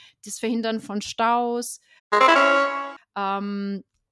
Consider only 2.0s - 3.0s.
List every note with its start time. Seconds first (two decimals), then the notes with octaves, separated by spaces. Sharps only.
2.13 G#3
2.20 C4
2.28 E4
2.35 C#4